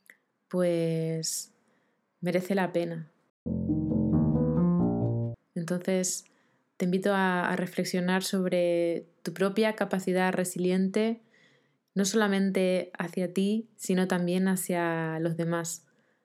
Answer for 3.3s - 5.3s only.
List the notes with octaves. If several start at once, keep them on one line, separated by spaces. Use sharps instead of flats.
F1
D#3
F1
D#2
B3
F3
A#1
A#2